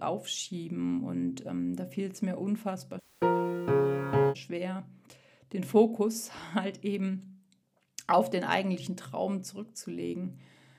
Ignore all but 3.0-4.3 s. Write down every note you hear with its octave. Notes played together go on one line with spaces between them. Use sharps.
F3 A#4
C#3
C#3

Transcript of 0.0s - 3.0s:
aufschieben. Und ähm, da fiel es mir unfassbar